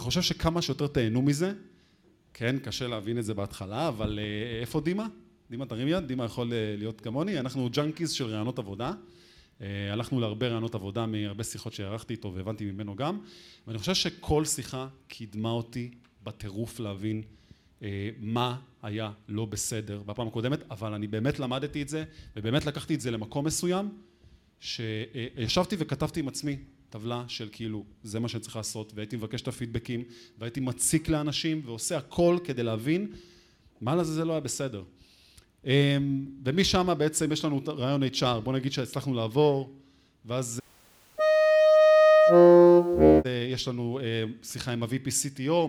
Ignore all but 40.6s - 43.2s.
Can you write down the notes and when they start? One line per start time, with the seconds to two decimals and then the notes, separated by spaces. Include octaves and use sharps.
41.20 D#5
42.29 F3
42.95 D#2